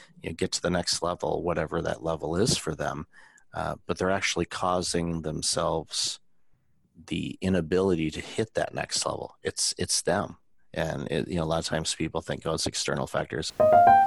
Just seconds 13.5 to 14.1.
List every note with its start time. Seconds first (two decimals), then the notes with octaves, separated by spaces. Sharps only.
13.60 D#5
13.73 F5
13.87 G5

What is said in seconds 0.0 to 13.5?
you know, get to the next level, whatever that level is for them. Uh, but they're actually causing themselves the inability to hit that next level. It's it's them, And it, you know, a lot of times people think, oh, it's external factors.